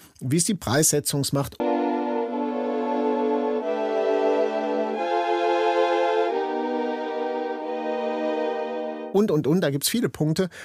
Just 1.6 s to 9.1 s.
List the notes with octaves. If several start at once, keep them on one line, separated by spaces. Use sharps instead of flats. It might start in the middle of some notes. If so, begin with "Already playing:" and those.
Already playing: B3 D4 F4 A#4
B3 D4 F4 A4 C#5
A3 D4 G4 B4 E5
F4 A4 C5 F5 G#5
B3 D#4 G4 A#4
A#3 D#4 G4 B4 D#5